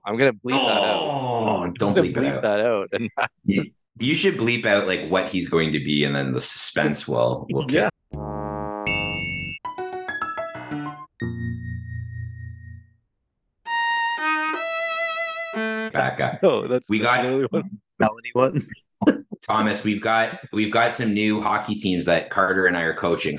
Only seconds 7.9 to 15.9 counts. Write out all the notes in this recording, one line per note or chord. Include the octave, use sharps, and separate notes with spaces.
D2 G#2
F#1 E2 C#7 E7 F7
B5
F#4
F#4
G#6
E6
E5
B1
D3
C6
F2 A#2 A#6
A#5
D#4
E5
A3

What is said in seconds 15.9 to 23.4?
back up. No, that's we got Melanie one. Thomas, we've got we've got some new hockey teams that Carter and I are coaching.